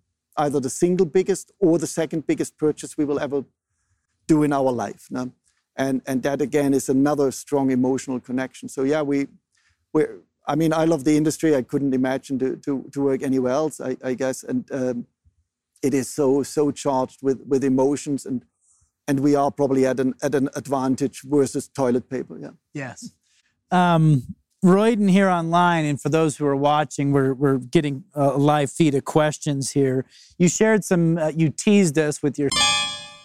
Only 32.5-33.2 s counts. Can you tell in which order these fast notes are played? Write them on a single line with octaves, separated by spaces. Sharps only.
C6 D5 G#5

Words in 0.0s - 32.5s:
either the single biggest or the second biggest purchase we will ever do in our life. No? And and that again is another strong emotional connection. So yeah, we we I mean, I love the industry. I couldn't imagine to to, to work anywhere else. I, I guess, and um, it is so so charged with with emotions and and we are probably at an at an advantage versus toilet paper. Yeah. Yes. Um, Royden here online, and for those who are watching, we're, we're getting a live feed of questions here. You shared some, uh, you teased us with your